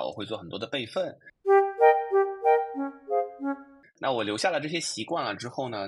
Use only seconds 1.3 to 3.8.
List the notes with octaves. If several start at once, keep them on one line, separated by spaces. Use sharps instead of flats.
G4
A#4 D#5 G5
G4
A#4 D#5 G5
C#4
G#4 C5 F5
C#4